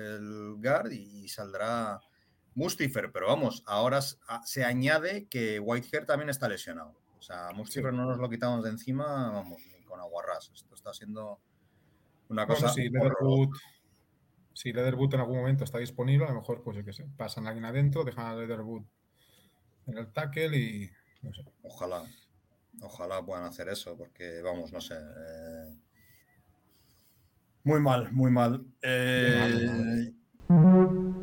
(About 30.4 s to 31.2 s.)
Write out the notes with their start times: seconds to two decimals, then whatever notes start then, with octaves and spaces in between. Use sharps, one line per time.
30.50 F3
30.57 D#3
30.64 F#3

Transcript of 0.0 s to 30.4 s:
el guard y saldrá Mustifer. Pero vamos, ahora se añade que Whitehair también está lesionado. O sea, Mustifer Sí. no nos lo quitamos de encima, vamos, ni con aguarrás. Esto está siendo una cosa. Bueno, si. Leatherwood, si Leatherwood en algún momento está disponible, a lo mejor, pues yo qué sé, pasan alguien adentro, dejan a Leatherwood en el tackle y no sé. Ojalá, ojalá puedan hacer eso, porque vamos, no sé. eh, Muy mal, muy mal. Eh, mal,